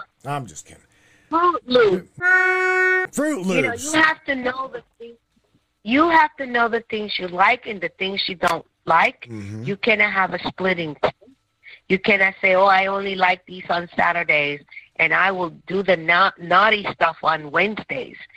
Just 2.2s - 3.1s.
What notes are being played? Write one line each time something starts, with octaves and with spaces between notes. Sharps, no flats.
F#4